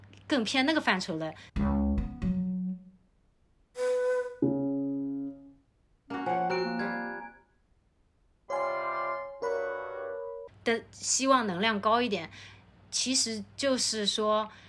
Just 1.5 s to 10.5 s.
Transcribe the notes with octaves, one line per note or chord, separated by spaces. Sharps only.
C#2
B3
F#3
B4
C#3
A#3 C#4 F#4
F3 C#5 F#5 G#5
C4 F#4 A#5 F#6 D7
A#3
G3 F4 G#6
C3 G3 F4 C#5 G#5 C6
G2 F#4 A#4 C#5 B5